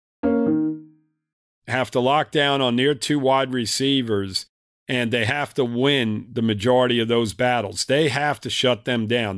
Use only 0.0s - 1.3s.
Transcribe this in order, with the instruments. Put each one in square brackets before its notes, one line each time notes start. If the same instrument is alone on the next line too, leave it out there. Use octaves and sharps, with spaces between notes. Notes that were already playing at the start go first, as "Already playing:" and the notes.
[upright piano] A#3 C#4
D#3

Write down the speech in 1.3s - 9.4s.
have to lock down on their two wide receivers and they have to win the majority of those battles. They have to shut them down.